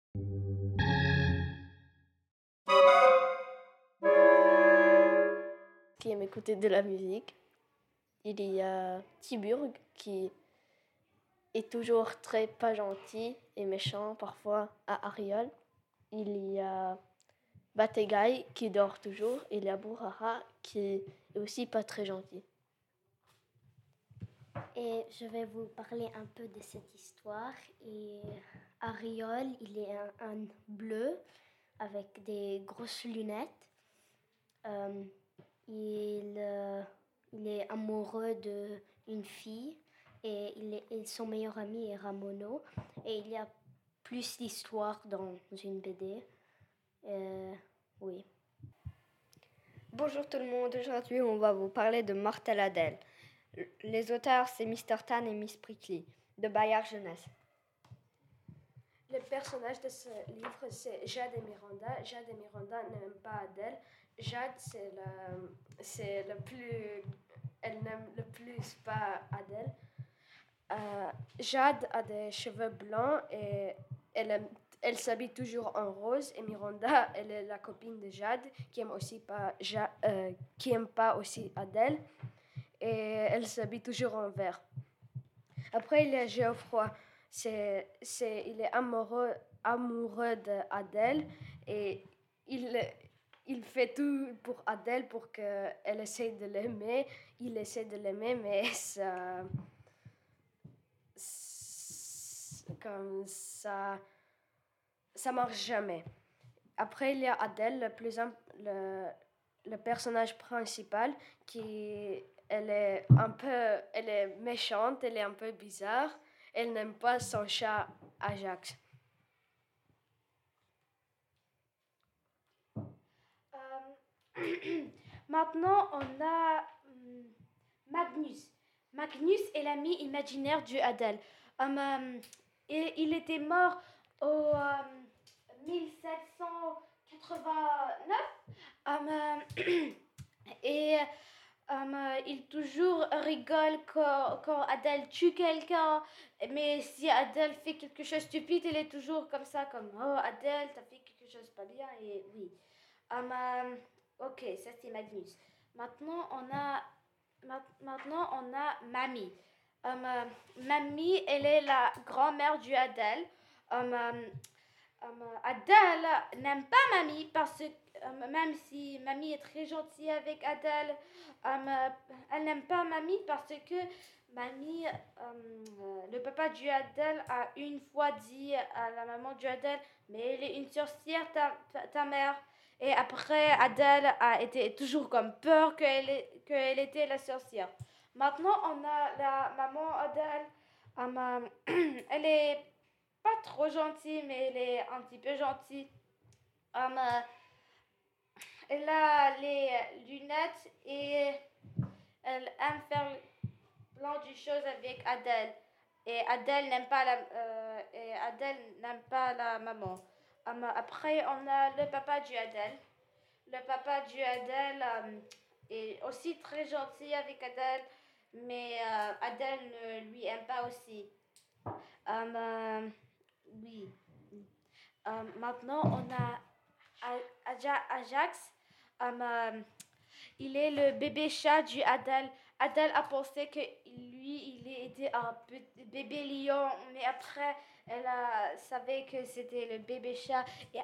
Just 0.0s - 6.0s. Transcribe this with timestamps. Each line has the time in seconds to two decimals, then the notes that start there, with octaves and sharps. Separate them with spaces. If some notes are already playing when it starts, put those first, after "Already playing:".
0.15 G2
0.79 F2 C#3 G#5 A5 G#6 A#6
2.68 G3 C#5 B5 D#6
2.86 F5 F#5 D#6
3.01 C5
4.03 G3 E4 F4 G#4 C#5 D5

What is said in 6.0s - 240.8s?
qui aime écouter de la musique. Il y a Tiburg qui est toujours très pas gentil et méchant parfois à Ariol. Il y a Bategai qui dort toujours. Il y a Bourara qui est aussi pas très gentil. Et je vais vous parler un peu de cette histoire. Et Ariol, il est un, bleu avec des grosses lunettes. Euh, il, euh, il est amoureux d'une fille et, il est, son meilleur ami est Ramono. Et il y a plus d'histoires dans une BD. Euh, oui. Bonjour tout le monde, aujourd'hui on va vous parler de Mortel Adèle. Les auteurs c'est Mr. Tan et Miss Prickly de Bayard Jeunesse. Le personnage de ce livre c'est Jade et Miranda. Jade et Miranda n'aiment pas Adèle. Jade c'est le, c'est le plus, elle n'aime le plus pas Adèle. Euh, Jade a des cheveux blancs et elle, elle s'habille toujours en rose. Et Miranda, elle est la copine de Jade qui aime aussi pas, euh, qui aime pas aussi Adèle. Et elle s'habille toujours en vert. Après, il y a Geoffroy. C'est, c'est, il est amoureux, amoureux d'Adèle et il, il fait tout pour Adèle pour qu'elle essaie de l'aimer. Il essaie de l'aimer, mais ça comme ça, ça marche jamais. Après, il y a Adèle, le, plus, le, le personnage principal, qui elle est un peu, elle est méchante, elle est un peu bizarre. Elle n'aime pas son chat Ajax. Euh, maintenant, on a hum, Magnus. Magnus est l'ami imaginaire du Adèle. Um, um, et il était mort au 1789. Um, et il toujours rigole quand, quand Adèle tue quelqu'un. Mais si Adèle fait quelque chose de stupide, il est toujours comme ça, comme Oh Adèle, t'as fait quelque chose pas bien. Et oui. ok, ça c'est Magnus. Maintenant, on a Maintenant, on a Mamie. Um, mamie, elle est la grand-mère du Adèle. Um, um, Adèle n'aime pas Mamie parce que même si Mamie est très gentille avec Adèle, elle n'aime pas Mamie parce que Mamie, le papa du Adèle a une fois dit à la maman du Adèle, mais elle est une sorcière, ta, ta mère. Et après, Adèle a été toujours comme peur qu'elle était la sorcière. Maintenant, on a la maman Adèle. elle est pas trop gentille, mais elle est un petit peu gentille. elle a les lunettes et elle aime faire plein de choses avec Adèle. Et Adèle n'aime pas la, euh, et Adèle n'aime pas la maman. Après, on a le papa du Adèle. Le papa du Adèle euh, est aussi très gentil avec Adèle, mais euh, Adèle ne lui aime pas aussi. Euh, oui. maintenant, on a Ajax. Il est le bébé chat du Adèle. Adèle a pensé que lui, il était un bébé lion, mais après, elle a savait que c'était le bébé chat et